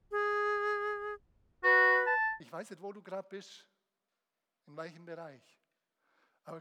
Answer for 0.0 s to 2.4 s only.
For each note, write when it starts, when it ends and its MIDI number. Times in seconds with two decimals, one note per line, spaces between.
0.11 1.14 68
1.64 2.00 66
1.64 2.14 71
2.07 2.30 81